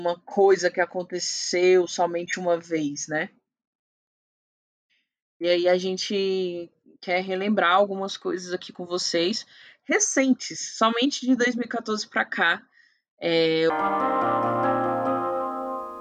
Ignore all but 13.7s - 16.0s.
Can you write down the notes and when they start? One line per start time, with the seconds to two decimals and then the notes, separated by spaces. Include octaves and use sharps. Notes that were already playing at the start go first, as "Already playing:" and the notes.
Already playing: D#3 D4 F4 G5
13.79 G3
14.00 C4
14.21 A#2
14.43 A#2
14.63 C4 G#5
14.84 F3
15.05 C4 D#5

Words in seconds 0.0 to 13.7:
uma coisa que aconteceu somente uma vez, né? E aí a gente quer relembrar algumas coisas aqui com vocês recentes, somente de 2014 para cá, é,